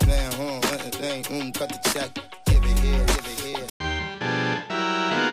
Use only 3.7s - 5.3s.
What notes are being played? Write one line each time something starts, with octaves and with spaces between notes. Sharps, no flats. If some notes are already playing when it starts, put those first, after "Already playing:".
D#2 G4 C6
G3
B2 F3 G3 D4 G#4 A4
F#3 G3 E4 A#4 E5
D#3 G#3 A#3 B3 F4 F#4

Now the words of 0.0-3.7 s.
plan, huh? Let the thing, mm, cut the check. Give it here, give it here.